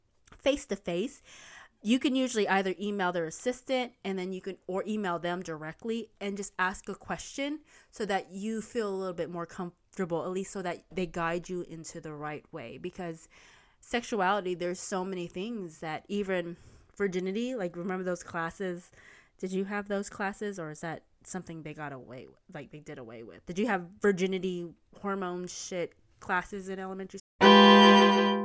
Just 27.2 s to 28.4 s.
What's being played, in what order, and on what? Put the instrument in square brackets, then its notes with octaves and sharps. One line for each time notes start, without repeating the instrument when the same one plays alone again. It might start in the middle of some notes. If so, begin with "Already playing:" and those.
[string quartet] G#3 F4 G4 B4 G6